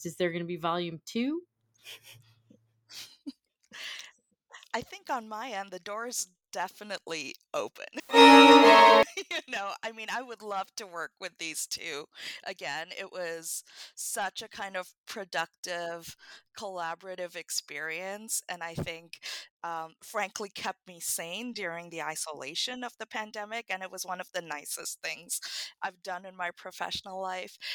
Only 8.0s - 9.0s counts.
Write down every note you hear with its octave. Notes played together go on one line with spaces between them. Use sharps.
C#4 D4 A#4 D#6 E6 A#6
A3 C#5 E5 A#5 C6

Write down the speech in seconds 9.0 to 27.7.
you know, I mean, I would love to work with these two again. It was such a kind of productive, collaborative experience. And I think, um, frankly, kept me sane during the isolation of the pandemic. And it was one of the nicest things I've done in my professional life.